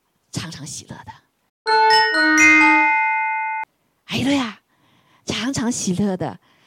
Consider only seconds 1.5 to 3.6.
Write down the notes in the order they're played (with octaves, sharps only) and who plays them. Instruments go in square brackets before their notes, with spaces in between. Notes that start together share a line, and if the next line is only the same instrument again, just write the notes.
[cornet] A4 [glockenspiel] F#6
[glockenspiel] A#6 F#7
[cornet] D#4 [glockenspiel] F#6
[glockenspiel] C7 D#7
A5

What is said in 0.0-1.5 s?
常常喜乐的。